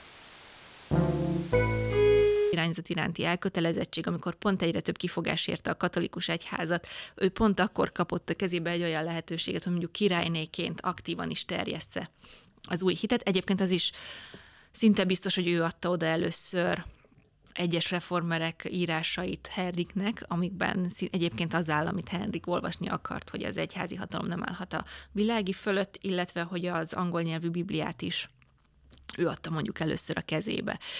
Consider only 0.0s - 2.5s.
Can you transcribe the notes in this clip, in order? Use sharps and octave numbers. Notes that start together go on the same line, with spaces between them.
D2 E3 F3
A1 B4 C#7
G#4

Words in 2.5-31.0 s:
irányzat iránti elkötelezettség, amikor pont egyre több kifogás érte a katolikus egyházat, ő pont akkor kapott a kezébe egy olyan lehetőséget, hogy mondjuk királynéként aktívan is terjessze az új hitet. Egyébként az is szinte biztos, hogy ő adta oda először egyes reformerek írásait Henriknek, amikben egyébként az áll, amit Henrik olvasni akart, hogy az egyházi hatalom nem állhat a világi fölött, illetve hogy az angol nyelvű Bibliát is ő adta mondjuk először a kezébe.